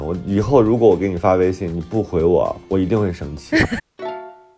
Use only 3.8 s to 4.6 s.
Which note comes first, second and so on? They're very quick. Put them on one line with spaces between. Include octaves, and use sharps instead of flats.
F#4 E5 A5 F5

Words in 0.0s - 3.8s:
我以后如果我给你发微信，你不回我，我一定会生气。